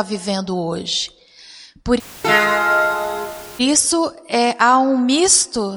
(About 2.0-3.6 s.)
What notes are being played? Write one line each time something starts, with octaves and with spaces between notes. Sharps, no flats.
G#3 F4 A4